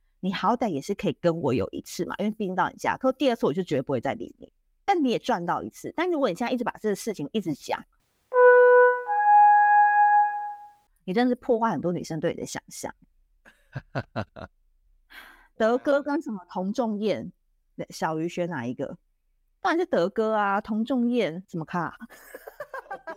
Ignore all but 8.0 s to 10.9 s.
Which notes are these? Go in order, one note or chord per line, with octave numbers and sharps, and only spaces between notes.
B4
G#5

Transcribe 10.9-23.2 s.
你真的是破坏很多女生对你的想象。德哥跟什么童仲彦，小鱼选哪一个？当然是德哥啊，童仲彦怎么看啊？